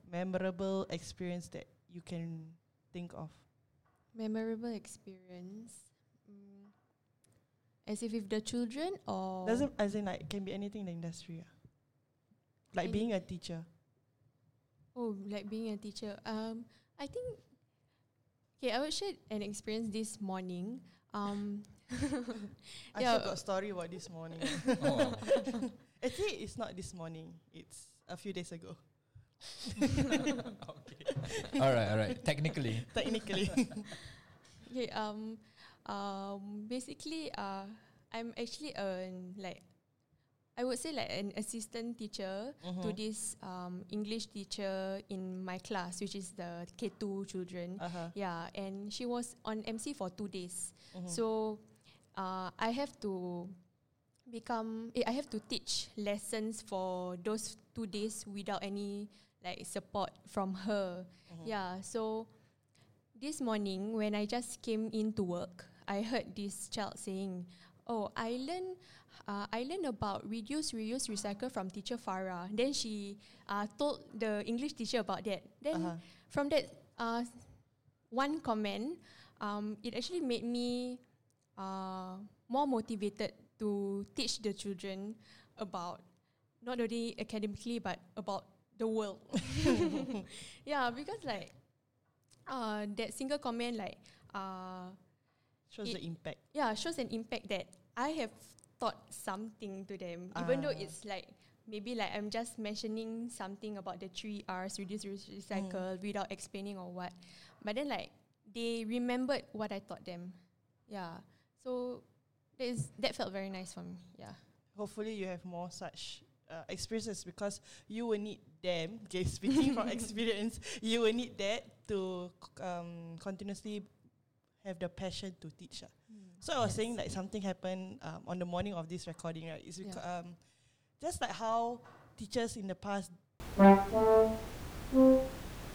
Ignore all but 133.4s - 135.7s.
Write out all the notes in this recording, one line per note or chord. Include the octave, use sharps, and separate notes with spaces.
G3
A3
C4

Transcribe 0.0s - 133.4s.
memorable experience that you can think of? Memorable experience. Mm. As if with the children or Doesn't as in like can be anything in the industry. ah? Like Any- being a teacher. Oh, like being a teacher. Um, I think. Okay, I would share an experience this morning. Um, I Yeah. still got story about this morning. Oh. Actually, it's not this morning. It's a few days ago. okay. all right, all right. Technically, Technically. okay. Um, um, basically, uh, I'm actually a like, I would say like an assistant teacher to Mhm. this um English teacher in my class, which is the K two children. uh-huh. Yeah, and she was on MC for two days. Mhm. So uh, I have to become eh, I have to teach lessons for those two days without any like support from her. Yeah, so this morning when I just came into work, I heard this child saying, "Oh, I learned, uh, I learned about reduce, reuse, recycle from teacher Farah." Then she uh, told the English teacher about that. Then Uh-huh. from that uh, one comment, um, it actually made me uh, more motivated to teach the children about not only academically but about the world. yeah, because like uh, that single comment like uh, Shows It- the impact. yeah shows an impact that I have taught something to them, even though Ah. it's like maybe like I'm just mentioning something about the three R's reduce, recycle without explaining or what. But then like they remembered what I taught them. Yeah. So that is that felt very nice for me. Yeah. Hopefully, you have more such uh, experiences because you will need them. Okay, speaking from experience, you will need that to um, continuously have the passion to teach. ah. So I was saying like something happened um, on the morning of this recording, right? It's because, um, just like how teachers in the past